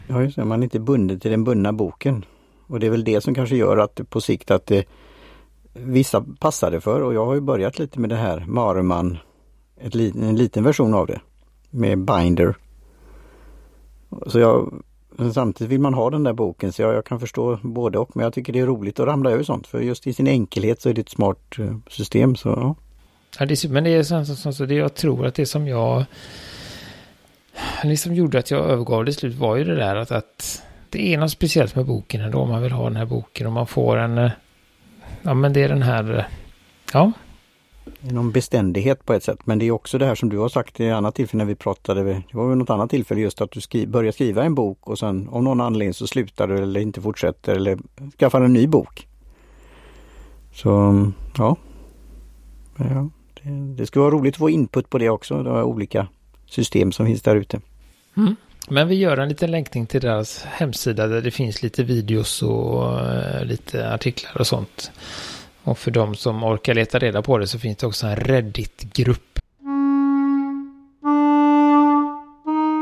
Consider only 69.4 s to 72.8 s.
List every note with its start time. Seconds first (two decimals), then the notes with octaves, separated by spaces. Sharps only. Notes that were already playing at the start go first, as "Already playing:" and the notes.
69.62 C#4
71.05 D4
72.47 D#4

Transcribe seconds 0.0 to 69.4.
Ja, just det. Man är inte bunden till den bundna boken. Och det är väl det som kanske gör att på sikt att det, vissa passar det för och jag har ju börjat lite med det här Maruman, ett, en liten version av det med binder. Så jag, samtidigt vill man ha den där boken så jag, jag, kan förstå både och men jag tycker det är roligt att ramla över sånt för just i sin enkelhet så är det ett smart eh, system. Så, ja. Ja, det, men det är så, som, så, det jag tror att det som jag liksom gjorde att jag övergav det slut var ju det där att, att det är något speciellt med boken ändå om man vill ha den här boken och man får en... Eh, ja men det är den här... Eh, ja. Någon beständighet på ett sätt men det är också det här som du har sagt i annat tillfälle när vi pratade. Det var väl något annat tillfälle just att du skri börjar skriva en bok och sen av någon anledning så slutar du eller inte fortsätter eller skaffar en ny bok. Så ja. ja det, skulle vara roligt att få input på det också. Är olika system som finns där ute. Mm. Men vi gör en liten länkning till deras hemsida där det finns lite videos och uh, lite artiklar och sånt. Och för de som orkar leta reda på det så finns det också en Reddit-grupp